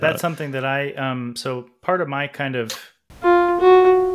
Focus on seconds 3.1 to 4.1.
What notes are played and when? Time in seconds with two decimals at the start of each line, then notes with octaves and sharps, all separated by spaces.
3.23 F4
3.61 F#4